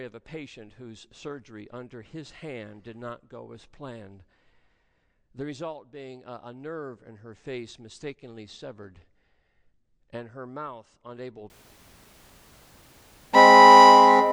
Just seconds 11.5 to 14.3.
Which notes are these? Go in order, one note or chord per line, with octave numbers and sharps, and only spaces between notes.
G#3 C4 B5